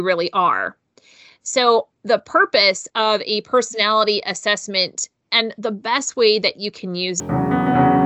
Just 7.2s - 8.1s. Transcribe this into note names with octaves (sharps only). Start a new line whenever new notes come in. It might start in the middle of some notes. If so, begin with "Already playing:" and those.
Already playing: E1
E2 C#3 F#3
E1 B3
B3
E2 C#3 F#3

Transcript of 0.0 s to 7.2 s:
really are. So, the purpose of a personality assessment and the best way that you can use